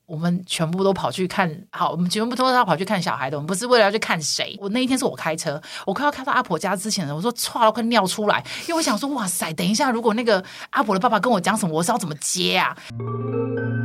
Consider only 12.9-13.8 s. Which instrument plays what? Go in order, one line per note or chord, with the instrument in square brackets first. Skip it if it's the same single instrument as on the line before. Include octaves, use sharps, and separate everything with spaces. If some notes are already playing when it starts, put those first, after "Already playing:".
Already playing: [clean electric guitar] A#2
[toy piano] G4
G#4
[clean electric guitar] C4
[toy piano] G#4
A#4
[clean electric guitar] A#2 [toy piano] C#5